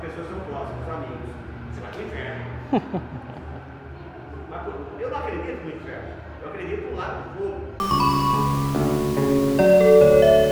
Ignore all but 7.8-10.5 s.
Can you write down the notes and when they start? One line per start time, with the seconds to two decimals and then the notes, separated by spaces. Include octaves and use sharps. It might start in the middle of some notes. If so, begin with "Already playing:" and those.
Already playing: G3 D6
7.91 C#2 C#6
8.00 B5
8.09 C#6
8.33 C#2
8.75 D2
9.17 C#3
9.59 F#3 D5
9.81 A4
10.01 D2 C#5
10.22 E5